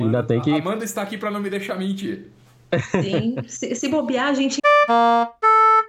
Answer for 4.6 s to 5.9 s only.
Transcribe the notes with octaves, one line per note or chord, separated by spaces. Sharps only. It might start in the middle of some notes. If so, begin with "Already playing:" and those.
D5
A#3
A4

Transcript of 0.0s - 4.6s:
Ainda tem que... Amanda está aqui para não me deixar mentir. Sim, se, se, bobear, a gente